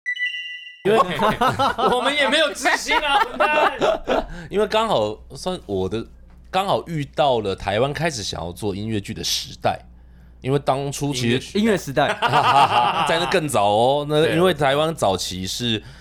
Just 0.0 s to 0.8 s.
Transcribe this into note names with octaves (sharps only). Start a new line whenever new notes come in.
B6
F#7
F7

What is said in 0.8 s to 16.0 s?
们因为我们也没有自信啊，混蛋。因为刚好算我的，刚好遇到了台湾开始想要做音乐剧的时代。因为当初其实音乐时代，在那更早哦，那对因为台湾早期是